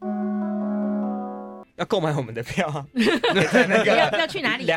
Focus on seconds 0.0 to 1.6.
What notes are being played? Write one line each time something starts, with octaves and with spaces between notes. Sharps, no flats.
G#3 F#4
F#4
E4
C#4
C#4
B3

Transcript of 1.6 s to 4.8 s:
要购买我们的票，在那个要要去哪里购？